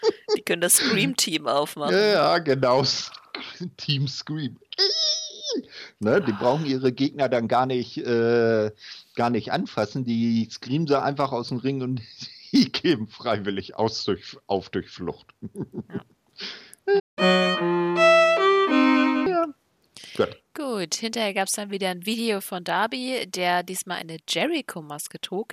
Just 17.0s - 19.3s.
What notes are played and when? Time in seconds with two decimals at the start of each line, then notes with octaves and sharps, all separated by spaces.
17.20 F#3 D#5
17.58 F3
17.97 E5
18.40 G4
18.69 C4 D#4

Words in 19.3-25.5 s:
ja. Gut. Gut, hinterher gab es dann wieder ein Video von Darby, der diesmal eine Jericho-Maske trug.